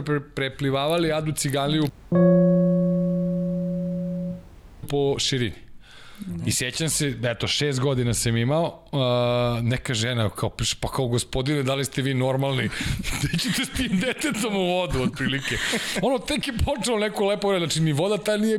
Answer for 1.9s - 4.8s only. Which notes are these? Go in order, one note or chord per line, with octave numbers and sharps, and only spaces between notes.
F3 C#5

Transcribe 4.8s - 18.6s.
po širini. I sjećam se, da eto, šest godina sam imao, uh, neka žena kao piše, pa kao gospodine, da li ste vi normalni? Da ćete s tim detetom u vodu, otprilike. Ono, tek je počelo neko lepo vreme, znači ni voda ta nije